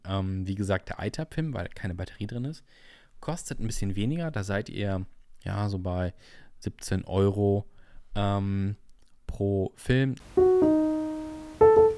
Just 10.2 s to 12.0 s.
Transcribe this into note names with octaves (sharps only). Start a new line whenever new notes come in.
F#4
D#4
A4
A4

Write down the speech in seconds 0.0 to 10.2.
Ähm, wie gesagt, der ITAP-Film, weil keine Batterie drin ist, kostet ein bisschen weniger. Da seid ihr ja so bei 17 Euro ähm, pro Film.